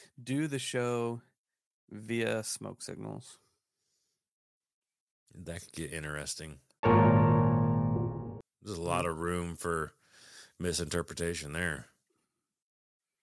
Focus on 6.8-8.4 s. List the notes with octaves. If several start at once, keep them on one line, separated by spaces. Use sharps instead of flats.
G#1 A#2 A#4 C#5 A5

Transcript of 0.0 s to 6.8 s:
do the show via smoke signals. That could get interesting.